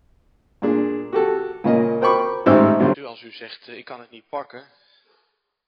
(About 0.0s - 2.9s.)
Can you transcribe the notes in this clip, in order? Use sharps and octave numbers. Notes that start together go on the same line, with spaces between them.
A#2 D4 G#4
F#4 G4 A4
A#2 C#3 A#3 D#5
A#4 C5 G5 B5 C#6 D6
A1 G#2 D#4 G4 C5 E6
B1 D3 F#3 G3 C5